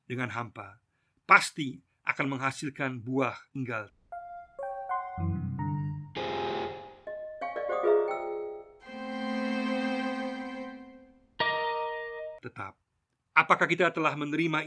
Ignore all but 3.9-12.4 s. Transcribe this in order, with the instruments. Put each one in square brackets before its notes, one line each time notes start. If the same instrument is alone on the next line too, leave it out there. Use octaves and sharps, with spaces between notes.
[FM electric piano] F5
C#5 G5
F#5 C6
F#2 E3
G2 C3
G2 D3 A#5
[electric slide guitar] F4 G4 G#4 C5
[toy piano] D#5
C#5 F5 G#5 C#6
A#4 D5 D#5 F5
G4 C5 D5 F#5 D6 D#6
F4 G#4 B4 D#5 E5 A#5
G5 E6
[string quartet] A3 B3 C4 C5 G5 C6
[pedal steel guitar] A#4 D#5 D6